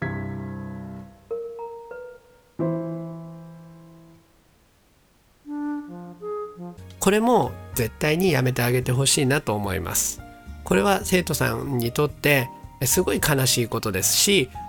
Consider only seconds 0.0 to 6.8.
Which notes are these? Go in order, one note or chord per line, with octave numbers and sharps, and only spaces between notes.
C2 G2 C3 C4 G#6 B6
A#4
A#5
B4
E3 E4 C5
D4
F3
G#4
F3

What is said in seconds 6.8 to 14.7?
これも絶対にやめてあげてほしいなと思います。これは生徒さんにとってすごい悲しいことですし